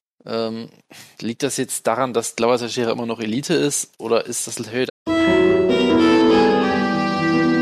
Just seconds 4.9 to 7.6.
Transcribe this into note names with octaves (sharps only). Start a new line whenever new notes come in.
E4 E5
F#3
G4
B3 A#4
E4
A4
B3
G3 G#4
B3
G4
G3
E3
E3
B3